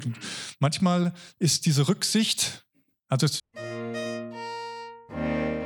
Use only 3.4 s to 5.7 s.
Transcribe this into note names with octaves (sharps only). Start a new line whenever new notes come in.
A#2 A#3 F4 D#5
D#5
A#4
D#2 D#3 G3 C4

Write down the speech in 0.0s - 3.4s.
Und manchmal ist diese Rücksicht, also